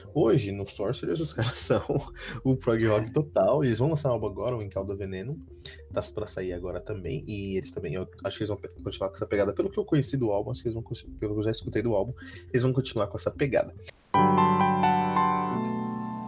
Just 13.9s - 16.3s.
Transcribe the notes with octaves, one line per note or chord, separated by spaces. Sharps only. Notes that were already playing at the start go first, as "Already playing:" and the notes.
G2 D3 F#3 G5 B5
A5 C6
G5 B5
F#5 A5
A5 C6
B2 A3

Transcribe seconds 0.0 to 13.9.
Hoje, no Sorcerers, os caras são o prog rock total. Eles vão lançar um álbum agora, o Encalda Veneno. Tá pra sair agora também. E eles também, eu acho que eles vão continuar com essa pegada. Pelo que eu conheci do álbum, acho que eles vão, pelo que eu já escutei do álbum, eles vão continuar com essa pegada.